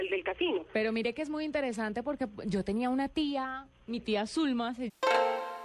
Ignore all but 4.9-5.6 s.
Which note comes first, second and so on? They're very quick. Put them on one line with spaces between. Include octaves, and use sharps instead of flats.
C5 A4 A#3 C4